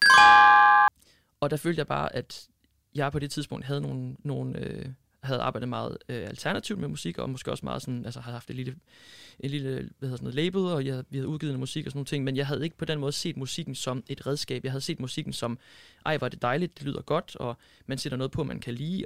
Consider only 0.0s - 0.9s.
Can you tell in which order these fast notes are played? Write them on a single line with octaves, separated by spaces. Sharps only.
G#6 G6 C6 D6 G#5